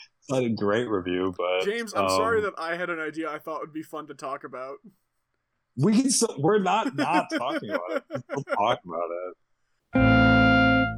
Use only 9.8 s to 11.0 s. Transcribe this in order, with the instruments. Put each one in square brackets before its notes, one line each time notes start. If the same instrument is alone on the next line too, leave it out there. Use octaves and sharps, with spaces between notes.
[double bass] A1 [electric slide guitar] C4 [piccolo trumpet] F5